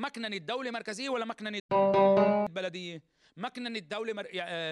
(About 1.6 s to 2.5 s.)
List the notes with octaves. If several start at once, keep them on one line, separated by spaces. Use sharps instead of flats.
G3
G3
G#3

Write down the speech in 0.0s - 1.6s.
مكننة دولة مركزية ولا مكننة